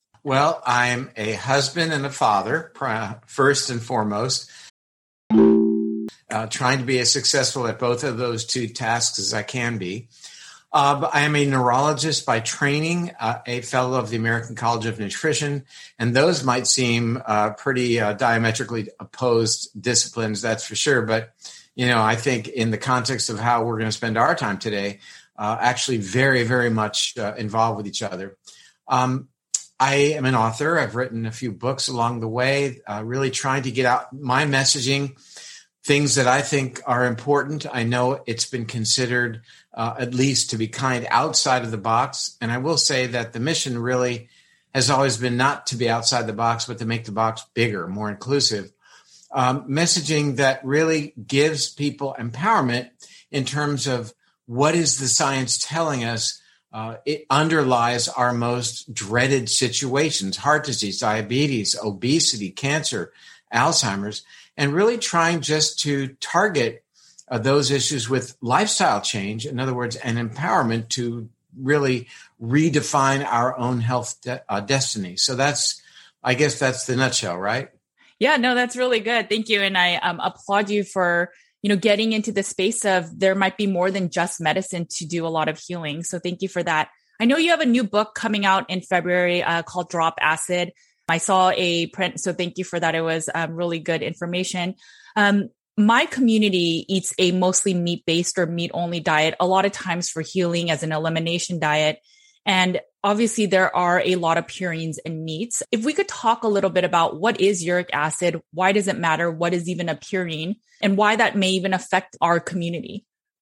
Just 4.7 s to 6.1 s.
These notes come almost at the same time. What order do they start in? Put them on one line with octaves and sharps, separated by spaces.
A3 E4 G4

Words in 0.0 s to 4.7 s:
Well, I'm a husband and a father, first and foremost,